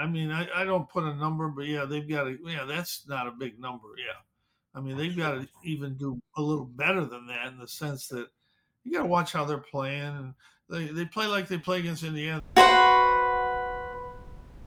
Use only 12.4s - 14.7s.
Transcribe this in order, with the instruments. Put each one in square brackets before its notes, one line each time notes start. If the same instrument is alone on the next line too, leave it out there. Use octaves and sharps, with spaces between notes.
[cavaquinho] F#4 B4 C5 F#5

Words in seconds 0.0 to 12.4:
I mean, I, I don't put a number, but yeah, they've got to. Yeah, that's not a big number. Yeah, I mean, they've got to even do a little better than that in the sense that you got to watch how they're playing. And they they play like they play against Indiana.